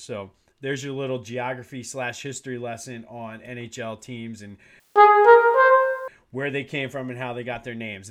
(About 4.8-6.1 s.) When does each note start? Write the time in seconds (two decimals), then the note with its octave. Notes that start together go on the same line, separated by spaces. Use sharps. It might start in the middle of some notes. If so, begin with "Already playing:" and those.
4.97 G#4
5.26 A#4
5.56 C5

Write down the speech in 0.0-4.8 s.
So there's your little geography slash history lesson on NHL teams and